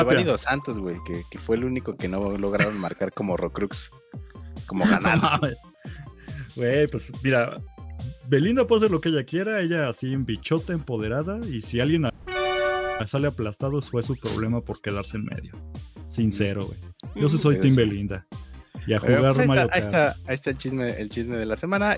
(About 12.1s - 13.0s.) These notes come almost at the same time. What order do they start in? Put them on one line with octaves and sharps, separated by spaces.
F#4 F#5 D5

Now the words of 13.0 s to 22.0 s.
sale aplastado fue su problema por quedarse en medio. Sincero, güey. Yo sí soy sí. Belinda. Y a Pero, jugar pues, ahí, Mario está, ahí, está, ahí está el chisme, el chisme de la semana.